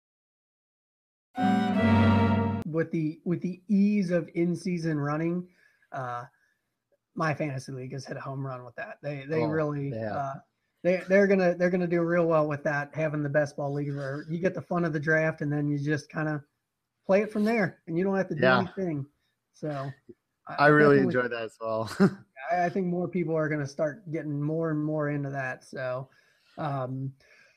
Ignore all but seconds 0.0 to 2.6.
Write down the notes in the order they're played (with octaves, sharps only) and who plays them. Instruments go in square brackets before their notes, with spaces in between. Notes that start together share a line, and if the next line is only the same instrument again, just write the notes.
[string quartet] A2 G3 C4 F#5
G2 C#3 A3 A#3 A#4 E5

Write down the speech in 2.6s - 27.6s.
with the with the ease of in season running. Uh, my fantasy league has hit a home run with that. They they Oh, really yeah. uh, they they're gonna they're gonna do real well with that having the best ball league where you get the fun of the draft and then you just kind of play it from there and you don't have to do Yeah. anything. So I really enjoy that as well. I, I think more people are going to start getting more and more into that. So, um,